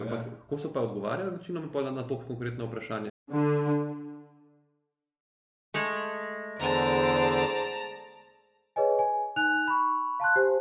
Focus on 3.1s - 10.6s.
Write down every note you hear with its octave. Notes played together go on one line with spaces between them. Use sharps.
D3
G#3 A3
E2 D3 G#4 C5 D5 A5 A#5
G#4 B4 C#5 D#5 G#5
G#5
D#4 G#5 F#6 F7
B5 C#6
F5 A5 C6 F#6
G4 C5 G#5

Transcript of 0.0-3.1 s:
Ampak, ja. Kako so pa odgovarjali večinoma na to konkretno vprašanje?